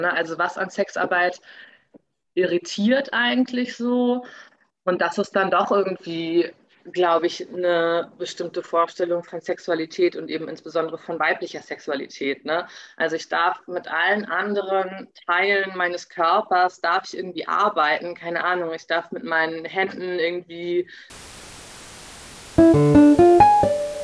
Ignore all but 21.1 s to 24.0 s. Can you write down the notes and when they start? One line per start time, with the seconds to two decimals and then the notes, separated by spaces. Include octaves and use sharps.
22.58 E4
22.74 D3
22.95 D4
23.19 F4
23.40 G#5
23.63 D5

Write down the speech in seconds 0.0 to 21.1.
Ne? Also, was an Sexarbeit irritiert eigentlich so? Und dass es dann doch irgendwie glaube ich, eine bestimmte Vorstellung von Sexualität und eben insbesondere von weiblicher Sexualität. Ne? Also ich darf mit allen anderen Teilen meines Körpers, darf ich irgendwie arbeiten, keine Ahnung, ich darf mit meinen Händen irgendwie